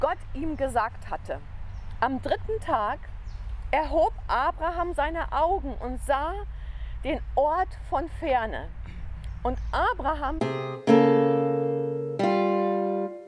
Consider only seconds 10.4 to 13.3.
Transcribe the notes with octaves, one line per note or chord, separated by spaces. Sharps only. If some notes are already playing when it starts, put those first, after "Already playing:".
C3 G#4
C#3 A#3 A4
G3 F4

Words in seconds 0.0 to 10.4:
Gott ihm gesagt hatte. Am dritten Tag erhob Abraham seine Augen und sah den Ort von ferne. Und Abraham